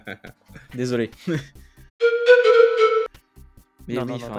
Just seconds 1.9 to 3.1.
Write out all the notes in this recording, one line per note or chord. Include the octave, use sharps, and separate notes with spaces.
A#4
B4
A4
A#4
A4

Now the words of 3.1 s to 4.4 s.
Mais oui,